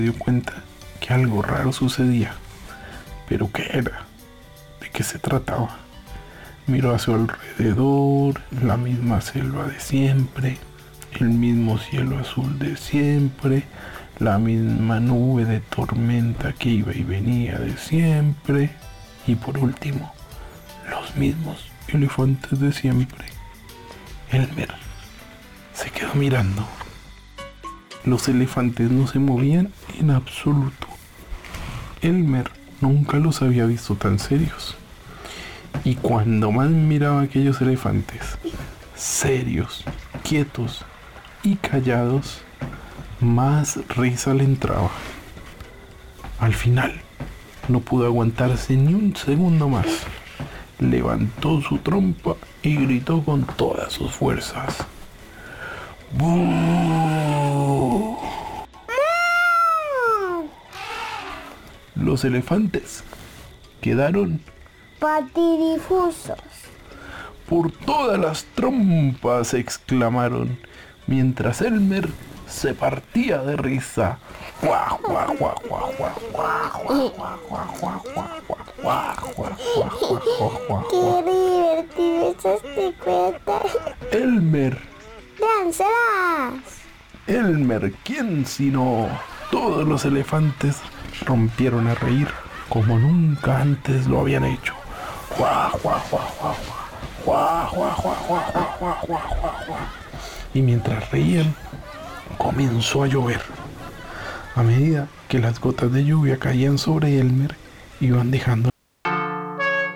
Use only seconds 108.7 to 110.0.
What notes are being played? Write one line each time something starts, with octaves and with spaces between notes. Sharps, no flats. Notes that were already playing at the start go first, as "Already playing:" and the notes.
D3 F3 A4
C#5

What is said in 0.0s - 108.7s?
dio cuenta que algo raro sucedía. ¿Pero qué era? ¿De qué se trataba? Miró a su alrededor, la misma selva de siempre, el mismo cielo azul de siempre, la misma nube de tormenta que iba y venía de siempre, y por último, los mismos elefantes de siempre. Elmer se quedó mirando. Los elefantes no se movían en absoluto. Elmer nunca los había visto tan serios. Y cuando más miraba a aquellos elefantes, serios, quietos y callados, más risa le entraba. Al final, no pudo aguantarse ni un segundo más. Levantó su trompa y gritó con todas sus fuerzas. ¡Bú! Los elefantes quedaron Patidifusos. por todas las trompas, exclamaron, mientras Elmer se partía de risa. ¡Qué divertido esas te cuentas! Elmer. ¡Dánselas! Elmer, ¿quién sino? Todos los elefantes rompieron a reír como nunca antes lo habían hecho. Y mientras reían, comenzó a llover. A medida que las gotas de lluvia caían sobre Elmer, iban dejando